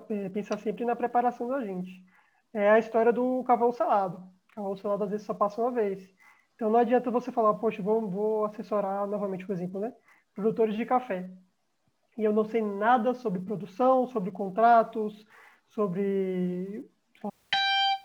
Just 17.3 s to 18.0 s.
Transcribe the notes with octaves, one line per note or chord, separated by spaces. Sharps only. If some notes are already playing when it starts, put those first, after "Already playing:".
G5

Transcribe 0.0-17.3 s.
pensar sempre na preparação da gente. É a história do cavalo salado. O cavalo salado às vezes só passa uma vez. Então não adianta você falar, poxa, vou, vou assessorar novamente, por exemplo, né? Produtores de café. E eu não sei nada sobre produção, sobre contratos, sobre